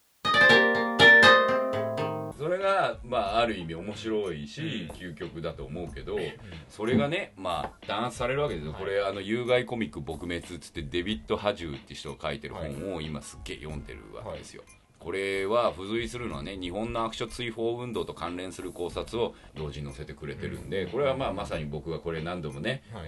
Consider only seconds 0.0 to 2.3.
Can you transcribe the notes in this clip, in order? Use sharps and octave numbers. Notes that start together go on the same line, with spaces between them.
D#5
D5
C5
A#3 G4 A#4
A#3
D4 A#4 D5
A3 C5 D#5
C4
A2
D#3